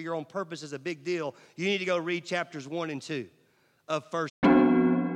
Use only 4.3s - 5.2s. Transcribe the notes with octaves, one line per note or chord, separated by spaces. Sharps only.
F3 G3 B3 C4 D4 F#4